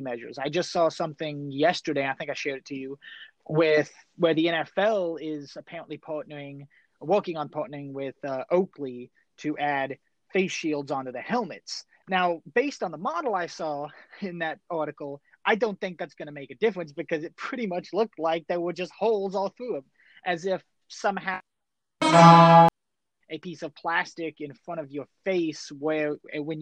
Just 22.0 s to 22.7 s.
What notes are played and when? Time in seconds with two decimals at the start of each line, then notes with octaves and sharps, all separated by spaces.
22.02 D#4
22.12 E3 E4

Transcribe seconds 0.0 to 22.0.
measures. I just saw something yesterday, I think I shared it to you, with where the NFL is apparently partnering, working on partnering with uh, Oakley to add face shields onto the helmets. Now, based on the model I saw in that article, I don't think that's going to make a difference because it pretty much looked like there were just holes all through them, as if somehow